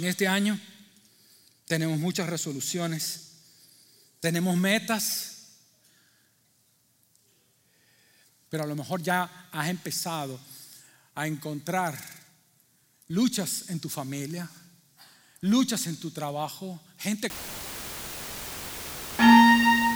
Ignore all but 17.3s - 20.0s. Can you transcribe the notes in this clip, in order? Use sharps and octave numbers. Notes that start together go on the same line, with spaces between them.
A#3 A5 A#5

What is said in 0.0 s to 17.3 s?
este año tenemos muchas resoluciones, tenemos metas, pero a lo mejor ya has empezado a encontrar luchas en tu familia, luchas en tu trabajo, gente